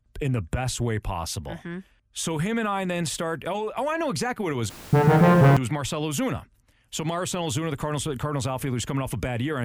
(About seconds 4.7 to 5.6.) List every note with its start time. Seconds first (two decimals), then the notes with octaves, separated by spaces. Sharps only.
4.93 D3
5.07 D#3
5.21 F3
5.41 C#3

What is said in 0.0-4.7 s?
in the best way possible. Mm-hmm. So him and I then start. Oh, oh, I know exactly what it was.